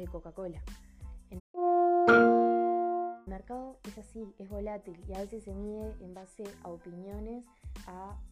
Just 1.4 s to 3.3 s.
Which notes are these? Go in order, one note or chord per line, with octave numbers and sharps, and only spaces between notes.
F4
A#3 F6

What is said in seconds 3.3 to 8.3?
mercado es así, es volátil y a veces se mide en base a opiniones, a